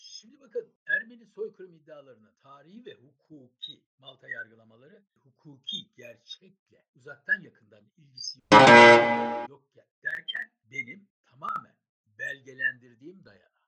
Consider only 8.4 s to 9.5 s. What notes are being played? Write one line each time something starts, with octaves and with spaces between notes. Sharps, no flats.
G#2
C3
A#2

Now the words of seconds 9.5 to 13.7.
yokken derken benim tamamen belgelendirdiğim dayanağı